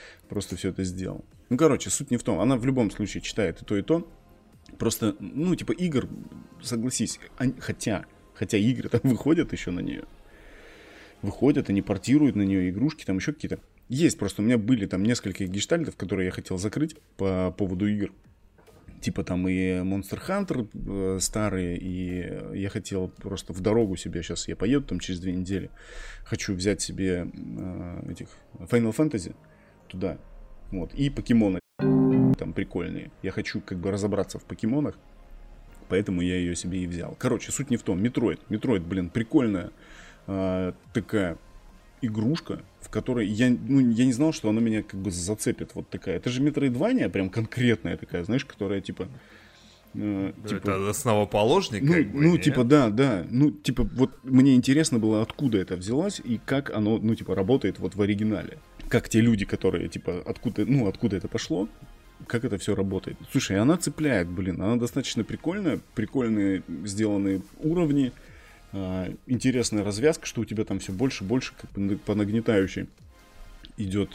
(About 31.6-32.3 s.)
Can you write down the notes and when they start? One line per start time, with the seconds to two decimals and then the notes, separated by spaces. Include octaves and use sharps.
31.79 D3 G3 C4 G4
32.11 C3 F3 G#3 C4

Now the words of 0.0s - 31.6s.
Просто все это сделал. Ну, короче, суть не в том. Она в любом случае читает и то, и то. Просто, ну, типа, игр, согласись, они, хотя, хотя игры там выходят еще на нее. Выходят, они портируют на нее игрушки, там еще какие-то. Есть просто, у меня были там несколько гештальтов, которые я хотел закрыть по поводу игр. Типа там и Monster Hunter э, старые, и я хотел просто в дорогу себе, сейчас я поеду там через две недели, хочу взять себе э, этих Final Fantasy туда, вот, и покемоны